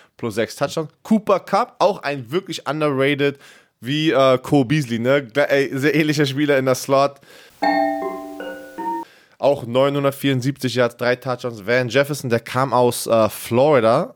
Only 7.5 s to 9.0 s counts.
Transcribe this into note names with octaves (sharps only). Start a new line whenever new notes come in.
D4 E5 G5
F#4
C5
E4